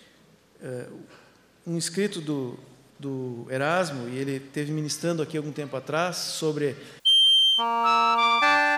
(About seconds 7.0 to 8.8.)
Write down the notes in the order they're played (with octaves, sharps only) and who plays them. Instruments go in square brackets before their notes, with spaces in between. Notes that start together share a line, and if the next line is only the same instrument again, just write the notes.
[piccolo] G7
[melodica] A#3
[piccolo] E6
D6
[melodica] D4 G5 A5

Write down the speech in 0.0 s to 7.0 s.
É, um escrito do, do Erasmo, e ele teve ministrando aqui algum tempo atrás, sobre